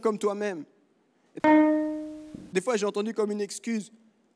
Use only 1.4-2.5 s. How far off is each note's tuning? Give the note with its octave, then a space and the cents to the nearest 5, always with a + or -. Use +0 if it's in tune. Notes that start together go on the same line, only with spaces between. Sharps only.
D#4 -25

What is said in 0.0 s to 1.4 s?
comme toi-même. Et